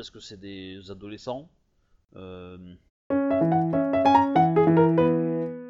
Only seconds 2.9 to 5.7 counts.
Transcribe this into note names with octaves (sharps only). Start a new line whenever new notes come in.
C#4
E5
E3
F#5
C#4 E5
E5
C#4 G#5
A#5
E3 F#5
G#4
E3
A#4
B3 B4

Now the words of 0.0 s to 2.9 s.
Est-ce que c'est des adolescents? Euh,